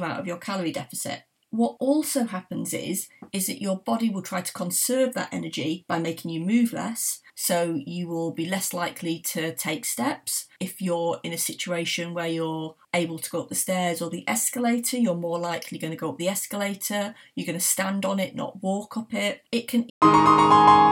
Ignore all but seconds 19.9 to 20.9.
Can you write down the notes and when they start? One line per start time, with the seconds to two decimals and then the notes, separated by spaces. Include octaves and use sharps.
20.02 D#3 G#3 C6 D#6
20.14 A#5 C#6
20.26 C6 D#6
20.38 A#5 C#6
20.50 G#5 C6
20.67 G#5 C6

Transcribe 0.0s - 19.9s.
out of your calorie deficit. What also happens is, is that your body will try to conserve that energy by making you move less, so you will be less likely to take steps. If you're in a situation where you're able to go up the stairs or the escalator, you're more likely going to go up the escalator. You're going to stand on it, not walk up it. It can